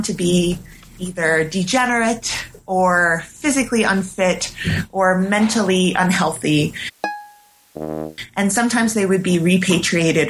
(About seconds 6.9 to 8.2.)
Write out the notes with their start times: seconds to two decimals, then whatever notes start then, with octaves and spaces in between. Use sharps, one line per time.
7.04 G#5
7.76 D#2